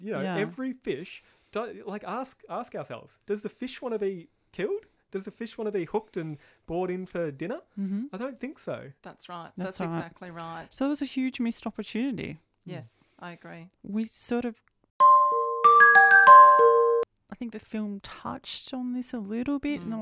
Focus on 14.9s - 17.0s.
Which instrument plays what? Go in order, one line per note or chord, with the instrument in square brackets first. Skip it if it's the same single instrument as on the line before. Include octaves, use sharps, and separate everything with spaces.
[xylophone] D5 C6
A#4
A#4 D6
G#6
G5 G#6
G6
D5 C6
A#4